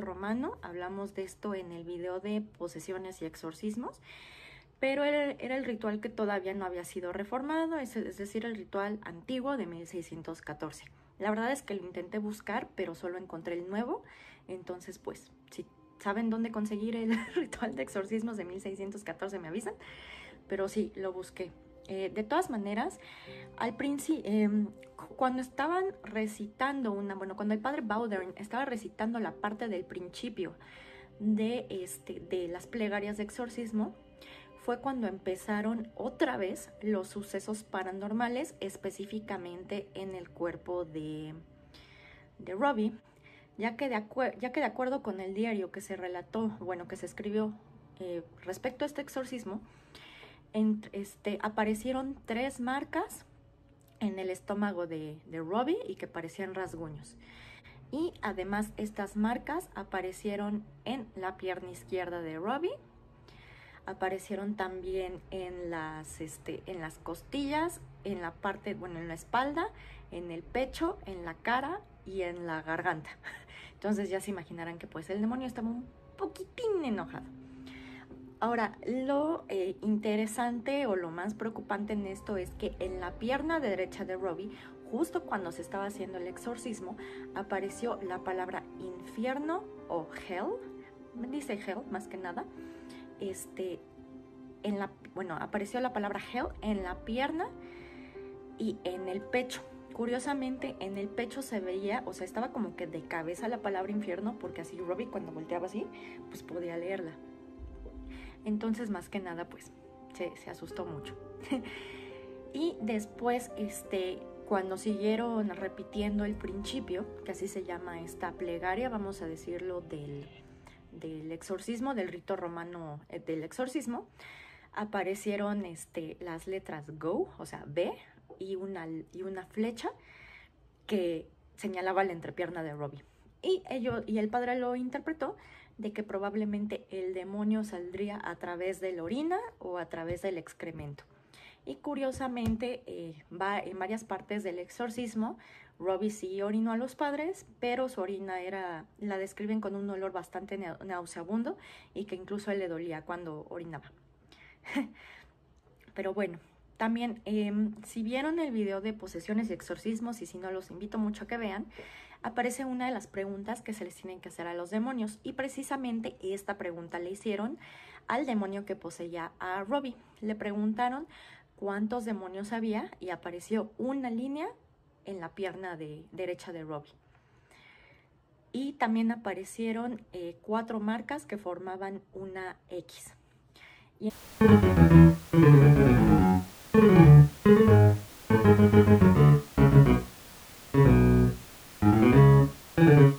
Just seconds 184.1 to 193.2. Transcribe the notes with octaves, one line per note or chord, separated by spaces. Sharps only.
A3
G#2 G#3
F#2 F#3
E2 E3
E2 E3
E3
D3
C#3
D2 D3
C#2 C#3
B1 B2
A1 A2
G#1 G#2
F#2
A3
G#3
F#3
E3
D2 D3
G#3
A3
G#2 G#3
A2 A3
G#2 G#3
G#2 G#3
G#2 G#3
G#2 G#3
F#2 F#3
D2 D3
C#2 C#3
C#2 C#3
B1 B2
C#3
B1 B2
G#2
A2
B2
C#2 C#3
E3
D3
C#3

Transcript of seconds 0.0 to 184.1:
romano. Hablamos de esto en el video de posesiones y exorcismos. Pero era, el ritual que todavía no había sido reformado, es, es decir, el ritual antiguo de 1614. La verdad es que lo intenté buscar, pero solo encontré el nuevo. Entonces, pues, si saben dónde conseguir el ritual de exorcismos de 1614, me avisan. Pero sí, lo busqué. Eh, de todas maneras, al principio, em, cuando estaban recitando una, bueno, cuando el padre Bowdern estaba recitando la parte del principio de, este, de las plegarias de exorcismo, fue cuando empezaron otra vez los sucesos paranormales, específicamente en el cuerpo de, de Robbie, ya que, de ya que de acuerdo con el diario que se relató, bueno, que se escribió eh, respecto a este exorcismo, este, aparecieron tres marcas en el estómago de, de Robbie y que parecían rasguños. Y además estas marcas aparecieron en la pierna izquierda de Robbie, aparecieron también en las, este, en las costillas, en la parte, bueno, en la espalda, en el pecho, en la cara y en la garganta. Entonces ya se imaginarán que pues el demonio estaba un poquitín enojado. Ahora, lo eh, interesante o lo más preocupante en esto es que en la pierna derecha de Robbie, justo cuando se estaba haciendo el exorcismo, apareció la palabra infierno o hell, dice hell más que nada, este, en la, bueno, apareció la palabra hell en la pierna y en el pecho. Curiosamente, en el pecho se veía, o sea, estaba como que de cabeza la palabra infierno, porque así Robbie cuando volteaba así, pues podía leerla. Entonces, más que nada, pues se, asustó mucho. y después, este, cuando siguieron repitiendo el principio, que así se llama esta plegaria, vamos a decirlo, del, del exorcismo, del rito romano eh, del exorcismo, aparecieron este, las letras Go, o sea, B, y una, y una flecha que señalaba la entrepierna de Robbie. Y, ello, y el padre lo interpretó de que probablemente el demonio saldría a través de la orina o a través del excremento. Y curiosamente eh, va en varias partes del exorcismo. Robbie sí orinó a los padres, pero su orina era, la describen con un olor bastante nauseabundo y que incluso él le dolía cuando orinaba. pero bueno, también, em, si vieron el video de posesiones y exorcismos, y si no, los invito mucho a que vean, aparece una de las preguntas que se les tienen que hacer a los demonios. Y precisamente esta pregunta le hicieron al demonio que poseía a Robbie. Le preguntaron cuántos demonios había y apareció una línea en la pierna de, derecha de Robbie. Y también aparecieron eh, cuatro marcas que formaban una X. Y